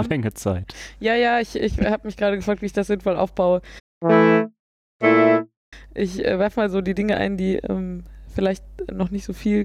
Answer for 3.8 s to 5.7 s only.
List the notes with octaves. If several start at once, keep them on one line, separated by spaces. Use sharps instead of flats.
E3 A3 E4
A#2 A3 E4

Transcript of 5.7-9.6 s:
Ich äh, werfe mal so die Dinge ein, die ähm, vielleicht noch nicht so viel